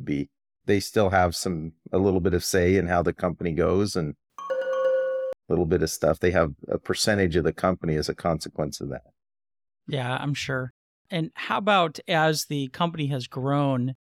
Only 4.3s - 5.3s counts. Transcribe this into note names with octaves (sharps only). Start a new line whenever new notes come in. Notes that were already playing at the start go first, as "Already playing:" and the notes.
C#6
C5
C5
C#6
C5